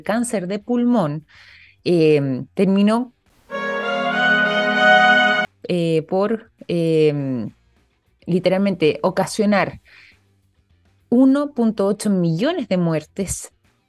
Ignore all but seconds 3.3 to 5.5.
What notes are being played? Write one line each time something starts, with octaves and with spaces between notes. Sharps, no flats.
F3 G#3 B3 A#4 C#5
C#5 F5
D#5 F#5
D#5 F#5
D#5 F#5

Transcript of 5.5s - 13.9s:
eh, por em, literalmente ocasionar 1.8 millones de muertes